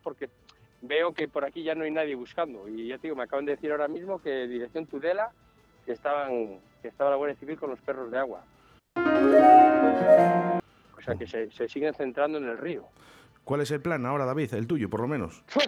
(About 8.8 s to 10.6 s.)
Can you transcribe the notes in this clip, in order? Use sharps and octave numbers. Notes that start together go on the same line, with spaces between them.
F4
D#4
C#4 F#4
G#4
D#5
D#4 F#5
F#4
F4
D#4
C#4
A#3
C#5
F#3
D#5
F3 F5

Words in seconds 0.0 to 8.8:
porque veo que por aquí ya no hay nadie buscando. Y ya te digo, me acaban de decir ahora mismo que dirección Tudela, que estaban que estaba la Guardia Civil con los perros de agua.